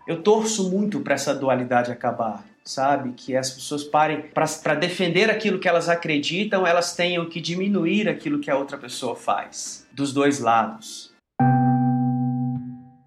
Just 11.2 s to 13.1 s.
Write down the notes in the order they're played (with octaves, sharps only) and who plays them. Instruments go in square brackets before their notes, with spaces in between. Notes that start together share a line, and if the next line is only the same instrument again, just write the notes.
[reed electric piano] C3 B3 G5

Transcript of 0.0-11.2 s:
Eu torço muito para essa dualidade acabar, sabe? Que as pessoas parem para defender aquilo que elas acreditam, elas tenham que diminuir aquilo que a outra pessoa faz, dos dois lados.